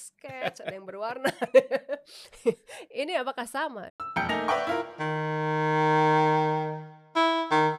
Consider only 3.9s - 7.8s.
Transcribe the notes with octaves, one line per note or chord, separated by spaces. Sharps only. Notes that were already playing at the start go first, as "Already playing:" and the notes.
E6
E1 F2 G5 G6 C#7
A3 A#3 D#4 G#5 A#6 F7
B4 D5 E5 F#5 G5 C#6
E4 F4 A#4
D#3
E4
D#3